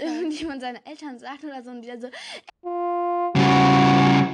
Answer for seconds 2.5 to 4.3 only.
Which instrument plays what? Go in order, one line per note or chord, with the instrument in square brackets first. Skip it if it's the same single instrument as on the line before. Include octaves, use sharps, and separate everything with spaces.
[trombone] F4
[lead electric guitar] C#3 G3 [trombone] F#4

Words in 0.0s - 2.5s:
irgendjemand seine Eltern sagt oder so und die dann so, ey,